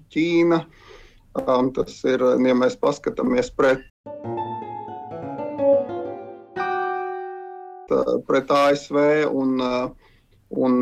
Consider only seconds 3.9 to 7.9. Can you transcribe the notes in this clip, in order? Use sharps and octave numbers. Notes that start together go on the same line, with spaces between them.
D4
A#2
A5
G#4
F#5
E3
C#3
D4
C#4
B3
F4
G4
F#4 F#5 G5 D6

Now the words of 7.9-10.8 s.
uh, pret ASV un, uh, un,